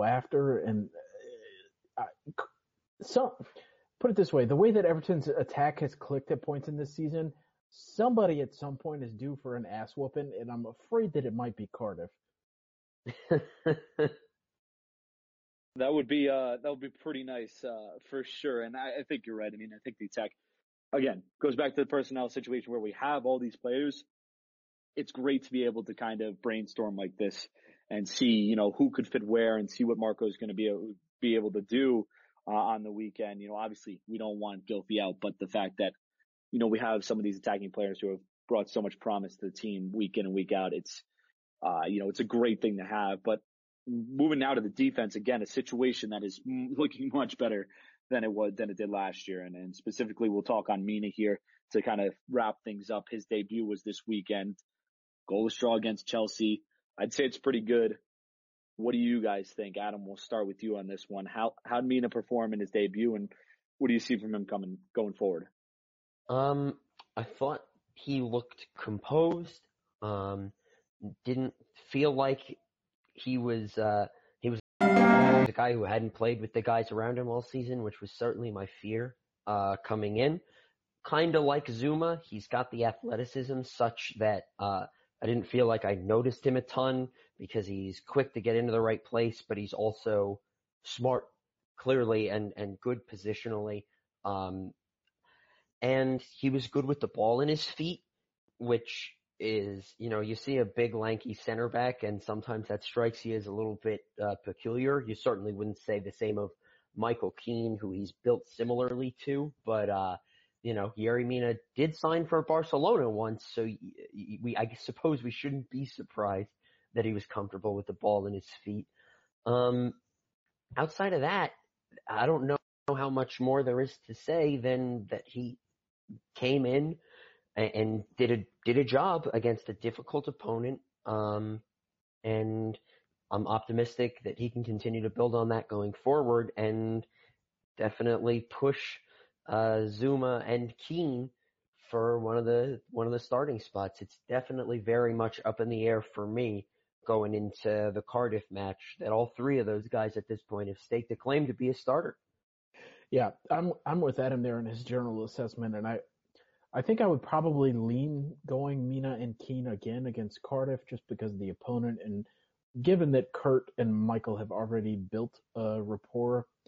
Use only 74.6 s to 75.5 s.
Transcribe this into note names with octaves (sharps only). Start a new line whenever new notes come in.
G3 F5
A#3 G5
C3
C3 G5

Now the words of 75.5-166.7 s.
a guy who hadn't played with the guys around him all season, which was certainly my fear uh, coming in. Kind of like Zouma, he's got the athleticism such that uh, I didn't feel like I noticed him a ton because he's quick to get into the right place, but he's also smart, clearly, and and good positionally. Um, and he was good with the ball in his feet, which is, you know, you see a big lanky center back and sometimes that strikes you as a little bit uh, peculiar. You certainly wouldn't say the same of Michael Keane, who he's built similarly to, but, uh, you know, Yerry Mina did sign for Barcelona once, so we, I suppose we shouldn't be surprised that he was comfortable with the ball in his feet. Um, outside of that, I don't know how much more there is to say than that he came in, and did a did a job against a difficult opponent. Um, and I'm optimistic that he can continue to build on that going forward and definitely push uh, Zouma and Keane for one of the one of the starting spots. It's definitely very much up in the air for me going into the Cardiff match. That all three of those guys at this point have staked a claim to be a starter. Yeah, I'm I'm with Adam there in his general assessment, and I I think I would probably lean going Mina and Keane again against Cardiff just because of the opponent and given that Kurt and Michael have already built a rapport,